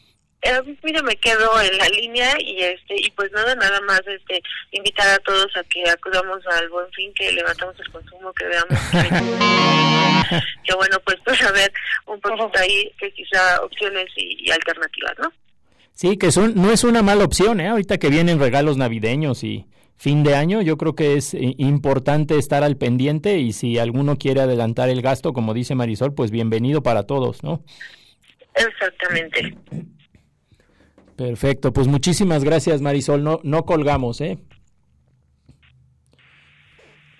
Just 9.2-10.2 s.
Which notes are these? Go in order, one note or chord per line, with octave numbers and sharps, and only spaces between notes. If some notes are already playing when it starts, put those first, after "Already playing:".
Already playing: A#2 F#3 A#3
G#3
D#3 F#3 A#3 C#4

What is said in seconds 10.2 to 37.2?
que, bueno, pues pues a ver un poquito ahí que quizá opciones y, alternativas, ¿no? Sí, que son, no es una mala opción, ¿eh? Ahorita que vienen regalos navideños y fin de año, yo creo que es eh, importante estar al pendiente y si alguno quiere adelantar el gasto, como dice Marisol, pues bienvenido para todos, ¿no? Exactamente. Perfecto, pues muchísimas gracias Marisol, no, no colgamos, ¿eh?